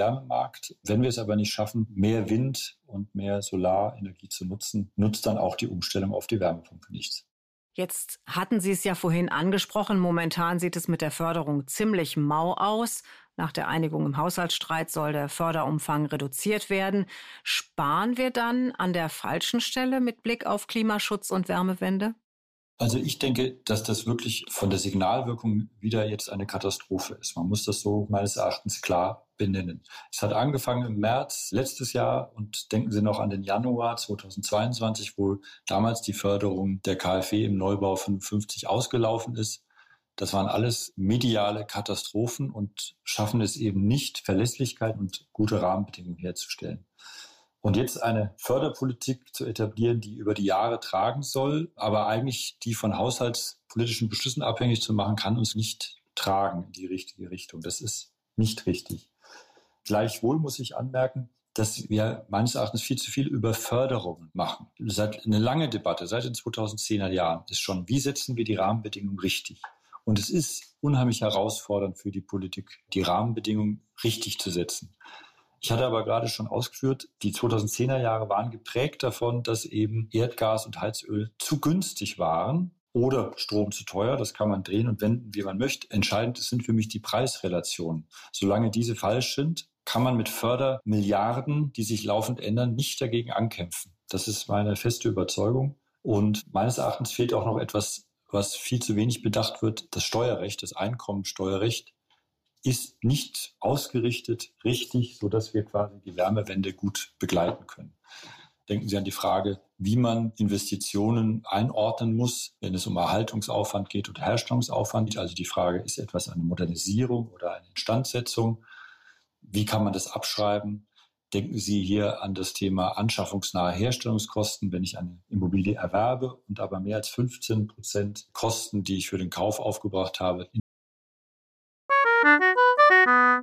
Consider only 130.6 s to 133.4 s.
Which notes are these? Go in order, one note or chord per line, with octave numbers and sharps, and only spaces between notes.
C#5
A#4
D4
F#4
B4
D5
F#4
B3